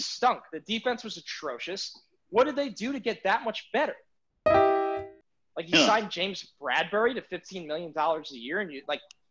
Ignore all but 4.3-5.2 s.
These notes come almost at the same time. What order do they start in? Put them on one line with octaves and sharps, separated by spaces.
D#5 E4 G4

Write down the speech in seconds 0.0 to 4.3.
stunk. The defense was atrocious. What did they do to get that much better?